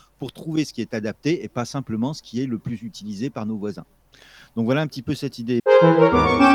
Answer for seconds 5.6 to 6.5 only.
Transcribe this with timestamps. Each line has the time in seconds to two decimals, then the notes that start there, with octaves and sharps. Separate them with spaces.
5.66 G#4 A#4 C5
5.81 E3
5.97 A#4 C#5
6.11 D#2 G#2 B3 D6
6.24 C#6
6.39 C#4 G5 D6 E7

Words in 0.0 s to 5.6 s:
pour trouver ce qui est adapté et pas simplement ce qui est le plus utilisé par nos voisins. Donc voilà un petit peu cette idée.